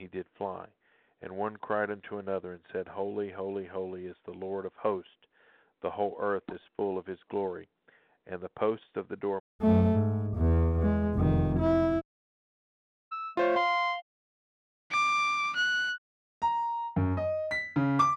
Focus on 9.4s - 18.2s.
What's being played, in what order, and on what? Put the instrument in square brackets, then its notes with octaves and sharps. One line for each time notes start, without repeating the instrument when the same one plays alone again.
[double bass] F#2 A3
G#2
E2
G#3
F1 D#3
E4
[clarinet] E6
[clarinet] A3 [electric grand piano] F4 C5 C#5
[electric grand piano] F5 [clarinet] C6
[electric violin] D6
F#6
[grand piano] A#5
F#2
D#5
B6
C#3
D6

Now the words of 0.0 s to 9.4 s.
he did fly. And one cried unto another, and said, Holy, holy, holy is the Lord of hosts. The whole earth is full of his glory. And the posts of the door